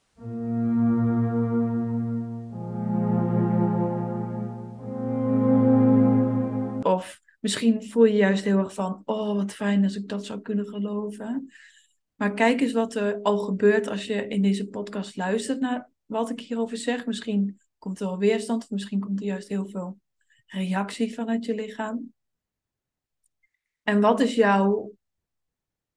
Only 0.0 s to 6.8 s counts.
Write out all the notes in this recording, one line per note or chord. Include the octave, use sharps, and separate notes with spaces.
A#2 A#3
A#2 F3 G#3
A#2 G#3 C4